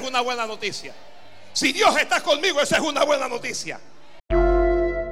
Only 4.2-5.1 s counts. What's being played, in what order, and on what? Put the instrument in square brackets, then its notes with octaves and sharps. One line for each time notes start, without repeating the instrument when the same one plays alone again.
[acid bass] F#1 [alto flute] F4 [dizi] E5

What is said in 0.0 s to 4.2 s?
una buena noticia. Si Dios está conmigo, esa es una buena noticia.